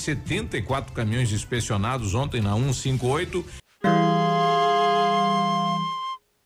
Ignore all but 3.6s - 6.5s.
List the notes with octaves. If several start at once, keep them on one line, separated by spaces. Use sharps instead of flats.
E3 G3 G#4 F5 C6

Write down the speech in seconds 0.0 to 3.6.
74 caminhões inspecionados ontem na 158